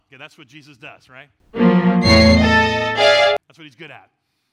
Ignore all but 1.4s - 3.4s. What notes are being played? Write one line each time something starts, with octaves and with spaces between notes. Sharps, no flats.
F3 F#3 A#3
E2 A2 C#5 C7
A4 D#5
G#4 D5 E5 F5